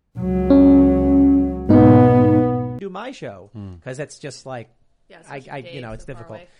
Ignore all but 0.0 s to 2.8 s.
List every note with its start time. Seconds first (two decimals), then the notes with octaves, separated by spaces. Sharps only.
0.18 C#2 F#3
0.50 C#4
1.69 B1 G#2 B3 D#4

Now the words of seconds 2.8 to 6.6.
do my show. Cause it's just like, Yeah, I, I, you know, it's difficult.